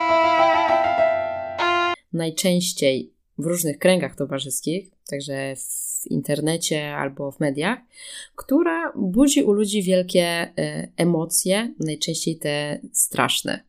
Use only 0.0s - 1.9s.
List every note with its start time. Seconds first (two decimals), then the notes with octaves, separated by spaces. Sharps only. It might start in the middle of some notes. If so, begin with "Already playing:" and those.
Already playing: E4 F5
0.09 E5
0.24 F5
0.38 E5 G5
0.53 F5 A5
0.68 E5 G5
0.84 F5
0.98 E5
1.58 F4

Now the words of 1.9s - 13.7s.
najczęściej w różnych kręgach towarzyskich, także w internecie albo w mediach, która budzi u ludzi wielkie e, emocje, najczęściej te straszne.